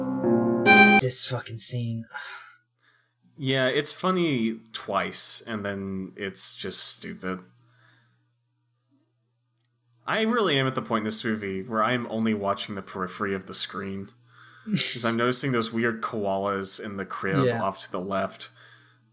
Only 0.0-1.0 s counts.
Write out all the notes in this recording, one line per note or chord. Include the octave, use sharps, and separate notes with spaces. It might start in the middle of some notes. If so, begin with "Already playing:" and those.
Already playing: C2 C4
A#2
G#3 G5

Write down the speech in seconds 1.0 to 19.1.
this fucking scene. Yeah, it's funny twice, and then it's just stupid. I really am at the point in this movie where I am only watching the periphery of the screen. Because I'm noticing those weird koalas in the crib Yeah. off to the left.